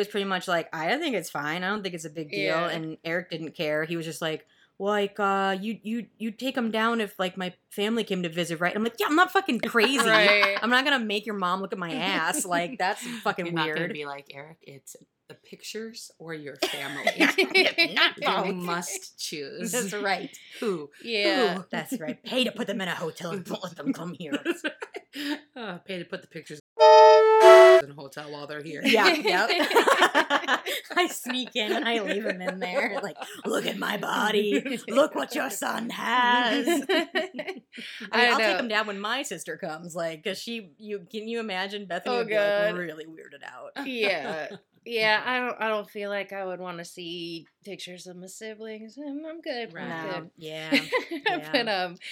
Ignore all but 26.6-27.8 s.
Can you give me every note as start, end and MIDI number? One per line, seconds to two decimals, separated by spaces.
26.80 27.62 69
26.80 27.17 75
26.80 27.61 81
27.42 27.75 66
27.42 27.76 76